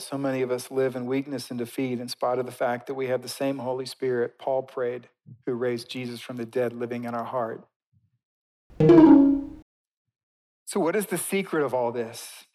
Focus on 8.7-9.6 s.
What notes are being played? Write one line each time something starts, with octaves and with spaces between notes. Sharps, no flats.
D#3
E4
D#4
C#4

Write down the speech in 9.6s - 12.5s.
So, what is the secret of all this?